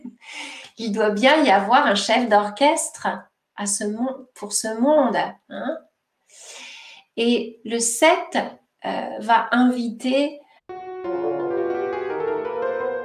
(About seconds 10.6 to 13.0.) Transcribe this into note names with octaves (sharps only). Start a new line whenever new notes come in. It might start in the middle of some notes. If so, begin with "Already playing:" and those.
F#4
F#3 F4
C#3
D3
C#3
B2 F4
G4
F#4
F#4
G4
G#4
D#3 A#4
A4
A3 A#4
A#3 B4
C5
B3 C5